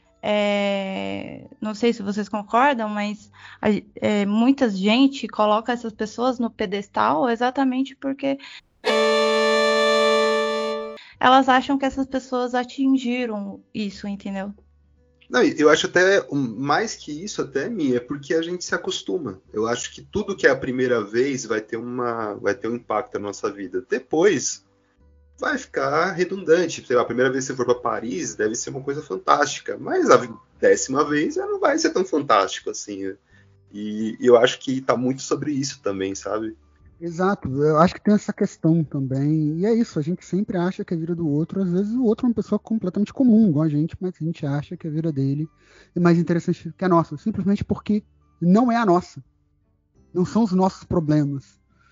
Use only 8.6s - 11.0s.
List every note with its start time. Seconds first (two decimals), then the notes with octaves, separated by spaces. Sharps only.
8.85 A3 D5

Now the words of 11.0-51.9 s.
elas acham que essas pessoas atingiram isso, entendeu? Não, eu acho até mais que isso até minha, é porque a gente se acostuma. Eu acho que tudo que é a primeira vez vai ter uma, vai ter um impacto na nossa vida. Depois vai ficar redundante. Sei lá, a primeira vez que você for para Paris deve ser uma coisa fantástica, mas a décima vez não vai ser tão fantástico assim. E, e eu acho que está muito sobre isso também, sabe? Exato, eu acho que tem essa questão também. E é isso, a gente sempre acha que a vida do outro, às vezes o outro é uma pessoa completamente comum, igual a gente, mas a gente acha que a vida dele é mais interessante que a nossa, simplesmente porque não é a nossa. Não são os nossos problemas.